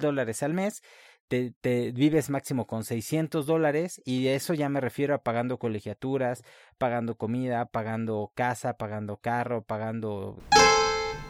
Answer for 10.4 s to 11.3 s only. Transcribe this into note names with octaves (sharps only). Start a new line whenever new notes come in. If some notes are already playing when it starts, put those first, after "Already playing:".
A4 C5 G#5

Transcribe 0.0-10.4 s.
dólares al mes, te, vives máximo con 600 dólares y eso ya me refiero a pagando colegiaturas, pagando comida, pagando casa, pagando carro, pagando,